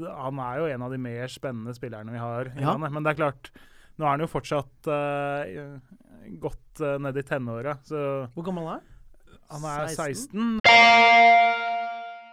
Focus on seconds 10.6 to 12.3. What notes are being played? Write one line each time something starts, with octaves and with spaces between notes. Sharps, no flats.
F5 A#5